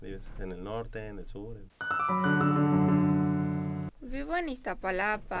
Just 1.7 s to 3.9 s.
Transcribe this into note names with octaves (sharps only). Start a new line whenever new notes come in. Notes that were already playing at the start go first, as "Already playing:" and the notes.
F#6
E6
D6
F#3 B5
D3 F#6
D3 E6
D3
F#2
D3